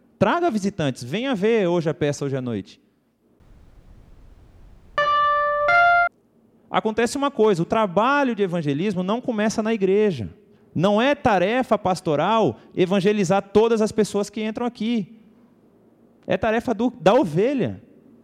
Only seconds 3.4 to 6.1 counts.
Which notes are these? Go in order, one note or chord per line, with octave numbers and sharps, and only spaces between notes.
D5
F5